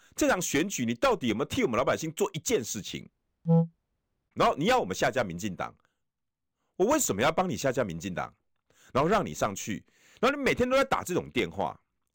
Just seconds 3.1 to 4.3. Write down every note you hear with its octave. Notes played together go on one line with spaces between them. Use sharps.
E3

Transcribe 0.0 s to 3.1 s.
这场选举，你到底有没有替我们老百姓做一件事情？